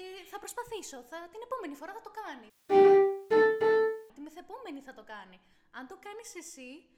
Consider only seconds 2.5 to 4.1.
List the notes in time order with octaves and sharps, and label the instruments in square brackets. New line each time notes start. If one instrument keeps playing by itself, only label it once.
[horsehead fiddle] G4
A4
A4